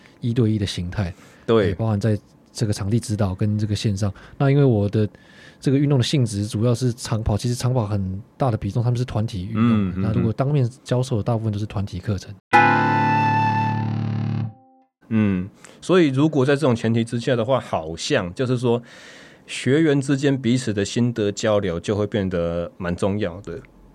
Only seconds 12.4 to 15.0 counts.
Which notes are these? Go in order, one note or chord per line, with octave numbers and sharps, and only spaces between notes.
A2 D3 C4 F4 B4 G#5 A5